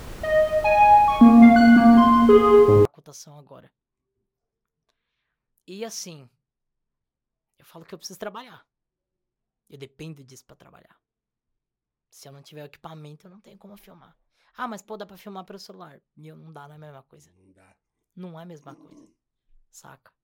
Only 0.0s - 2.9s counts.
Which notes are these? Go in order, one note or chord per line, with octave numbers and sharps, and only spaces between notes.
D#5
G#5
C#6
A#3
F5
F#6
A#3
C6
G#4
G#2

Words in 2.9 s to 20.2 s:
a cotação agora. E assim, eu falo que eu preciso trabalhar. Eu dependo disso para trabalhar. Se eu não tiver equipamento, eu não tenho como filmar. Ah, mas pô, dá pra filmar pelo celular. E eu não dá, não é a mesma coisa. Não dá. Não é a mesma coisa. Saca?